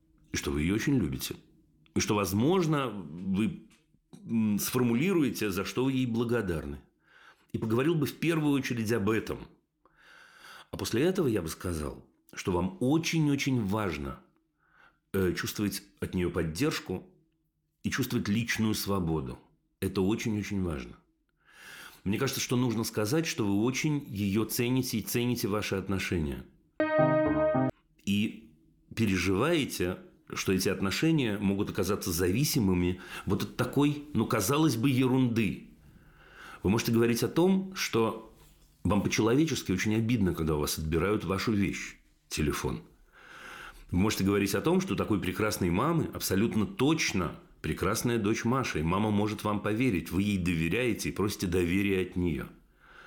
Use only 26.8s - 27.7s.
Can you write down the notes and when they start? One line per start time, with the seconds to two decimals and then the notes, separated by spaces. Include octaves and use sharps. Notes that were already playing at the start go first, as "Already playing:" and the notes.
Already playing: D#4 D#5
26.98 C3 D#3
27.26 D2
27.54 C3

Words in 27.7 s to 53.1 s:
И переживаете, что эти отношения могут оказаться зависимыми вот от такой, ну, казалось бы, ерунды. Вы можете говорить о том, что вам по-человечески очень обидно, когда у вас отбирают вашу вещь– телефон. Вы можете говорить о том, что такой прекрасной мамы абсолютно точно прекрасная дочь Маша, и мама может вам поверить, вы ей доверяете и просите доверия от нее.